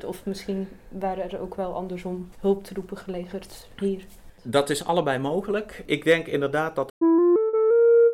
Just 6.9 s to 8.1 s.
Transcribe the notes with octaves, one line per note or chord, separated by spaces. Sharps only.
E4
F4
A4
A4
A#4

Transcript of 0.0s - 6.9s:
Of misschien waren er ook wel andersom hulptroepen gelegerd hier? Dat is allebei mogelijk. Ik denk inderdaad dat